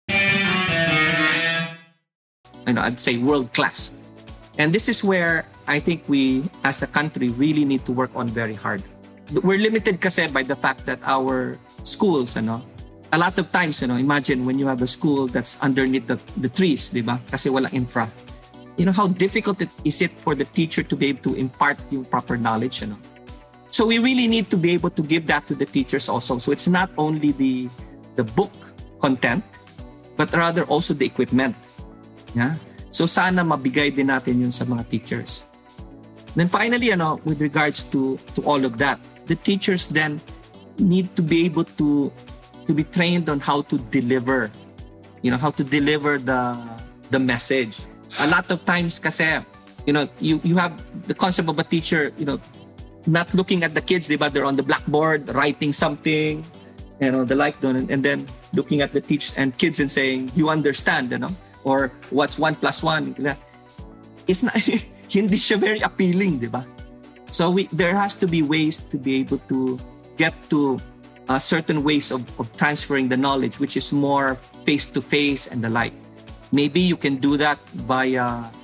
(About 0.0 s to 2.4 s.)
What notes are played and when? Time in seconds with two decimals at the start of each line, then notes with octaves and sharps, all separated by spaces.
0.09 G3
0.28 G3
0.44 F3
0.48 F#3
0.68 E3
0.87 D#3
1.06 E3
1.17 D#3
1.28 E3